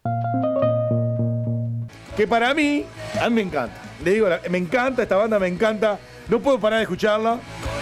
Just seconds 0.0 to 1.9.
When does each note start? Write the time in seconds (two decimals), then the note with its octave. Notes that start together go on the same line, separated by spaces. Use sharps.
0.05 A#2 F5
0.24 F5
0.34 C4
0.44 D#5
0.56 C#5
0.62 A#2 D#5
0.90 A#2
1.19 A#2
1.47 A#2